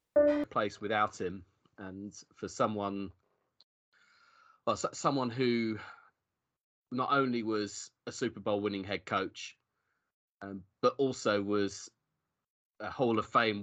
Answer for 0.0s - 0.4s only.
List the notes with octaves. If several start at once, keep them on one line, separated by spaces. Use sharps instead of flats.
D4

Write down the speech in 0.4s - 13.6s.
place without him. And for someone, well, so- someone who not only was a Super Bowl winning head coach um, but also was a Hall of Fame